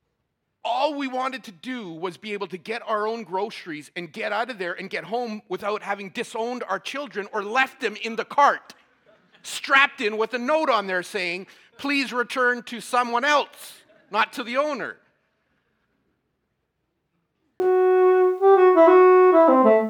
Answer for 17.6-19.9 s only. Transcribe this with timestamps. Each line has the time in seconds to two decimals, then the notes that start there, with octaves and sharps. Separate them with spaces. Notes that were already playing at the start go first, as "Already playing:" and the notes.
Already playing: F#4
18.41 G4
18.56 F#4
18.75 E4
18.87 F#4
19.32 E4
19.48 C4
19.64 A3